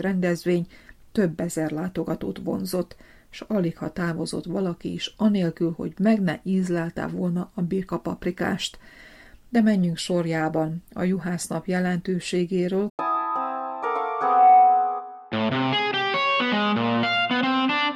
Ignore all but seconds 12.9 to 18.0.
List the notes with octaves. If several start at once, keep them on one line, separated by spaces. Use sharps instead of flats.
E4 G#5 A5 D#6
C4
A4 A#4 D6
F5 C#6 D6
B3 C4 G#4 F#5
A2
C3
G#4
G4
C#5
B3
G#3
A#2
F5
B3
C4
D4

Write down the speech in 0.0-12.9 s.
rendezvény több ezer látogatót vonzott, s alig ha távozott valaki is, anélkül, hogy meg ne ízlelte volna a birka paprikást, de menjünk sorjában a juhásznap jelentőségéről